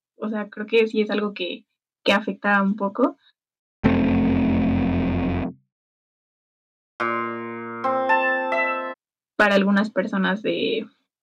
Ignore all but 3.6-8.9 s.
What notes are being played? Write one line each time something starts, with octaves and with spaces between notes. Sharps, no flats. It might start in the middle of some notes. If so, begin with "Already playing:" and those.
F1 F#2 A3 C4
A#2
C4
A5
E5